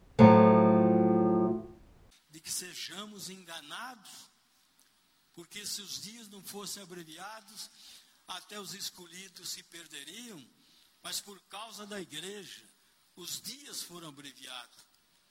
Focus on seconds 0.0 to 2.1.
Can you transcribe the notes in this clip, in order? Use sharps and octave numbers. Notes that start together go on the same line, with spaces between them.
A2 F3 F#3 A3